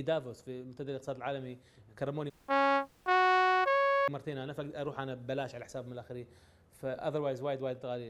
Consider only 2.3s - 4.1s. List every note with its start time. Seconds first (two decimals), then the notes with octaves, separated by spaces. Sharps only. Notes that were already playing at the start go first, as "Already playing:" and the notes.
2.49 C#4
3.08 F#4
3.66 C#5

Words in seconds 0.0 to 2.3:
دافوس في منتدى الاقتصاد العالمي كرموني